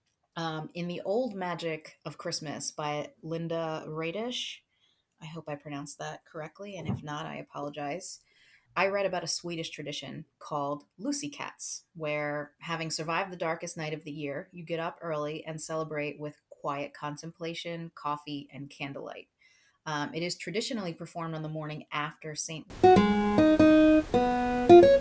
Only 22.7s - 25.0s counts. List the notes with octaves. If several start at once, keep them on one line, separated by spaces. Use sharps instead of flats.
F#4
G#3
D#4
D#4
B3
F4
C#5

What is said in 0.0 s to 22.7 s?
Um, in The Old Magic of Christmas by Linda Raedisch, I hope I pronounced that correctly, and if not, I apologize. I read about a Swedish tradition called Lucy Cats, where having survived the darkest night of the year, you get up early and celebrate with quiet contemplation, coffee, and candlelight. Um, it is traditionally performed on the morning after St.